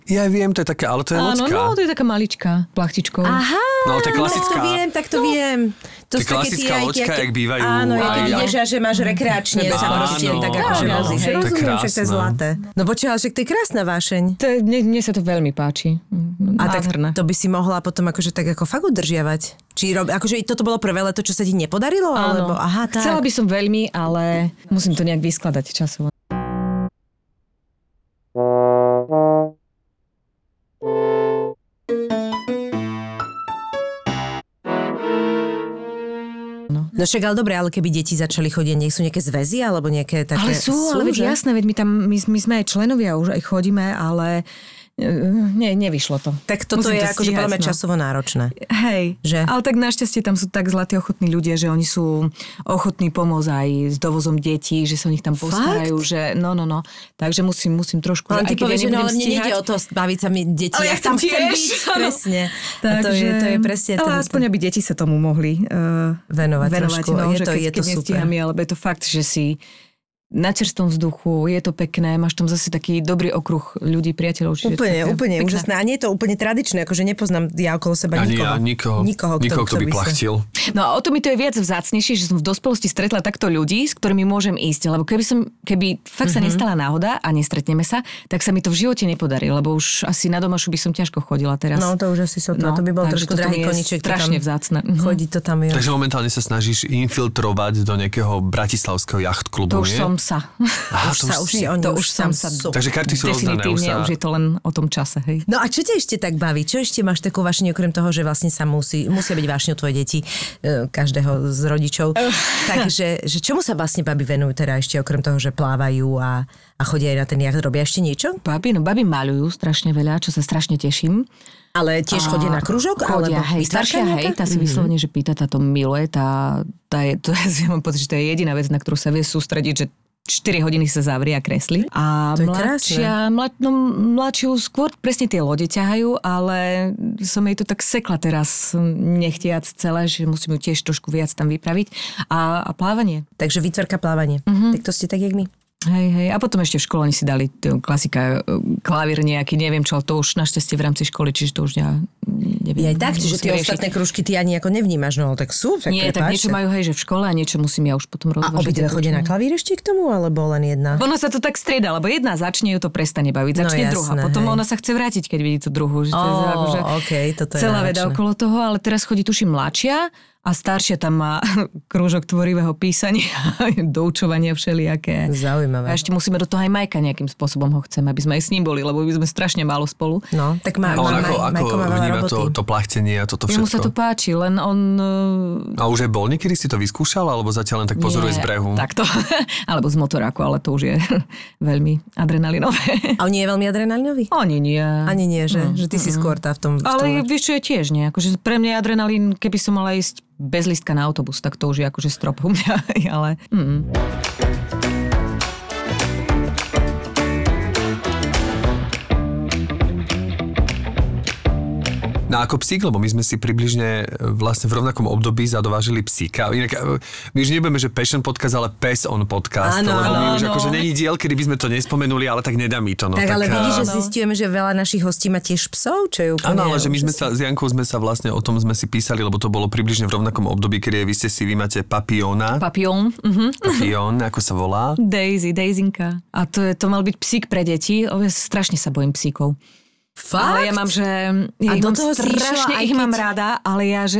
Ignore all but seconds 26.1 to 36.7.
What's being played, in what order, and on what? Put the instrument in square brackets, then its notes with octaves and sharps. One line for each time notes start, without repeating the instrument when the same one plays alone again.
[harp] B1
[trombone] B2
D#3
[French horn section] C3 A4 B4
[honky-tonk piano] A#3
A3
B5
B3
A2
E6
A5
C#5
C2
[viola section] E3 F#3 G#3 B3
D#3 A3 E4 A#4
A#3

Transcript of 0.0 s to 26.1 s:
Ja viem, to je také, ale to je Áno, no, to je taká malička, plachtičkou. Aha, No, to je klasická. Tak to viem, tak to viem. To je sú také klasická tie, aj loďka, jak bývajú Áno, ja keď aj- ideš a že máš rekreačne sa Áno, proste tak akože áno, je Rozumiem, že to je zlaté. No ale však to je krásna vášeň. To je, mne, mne sa to veľmi páči. A tak to by si mohla potom akože tak ako fakt udržiavať. Či rob, akože toto bolo prvé leto, čo sa ti nepodarilo? Alebo, aha, tak. Chcela by som veľmi, ale musím to nejak vyskladať časovo.